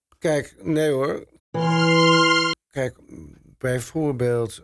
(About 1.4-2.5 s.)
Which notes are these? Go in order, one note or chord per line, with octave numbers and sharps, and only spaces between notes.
E3 C6 F6